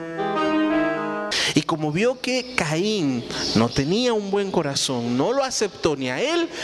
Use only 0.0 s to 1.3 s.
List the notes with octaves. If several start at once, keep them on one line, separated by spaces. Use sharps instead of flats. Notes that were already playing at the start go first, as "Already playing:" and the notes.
Already playing: E3
G#3 G4
D#4
G#3
D#4
D#3 E4
G#3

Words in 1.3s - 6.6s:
Y como vio que Caín no tenía un buen corazón, no lo aceptó ni a él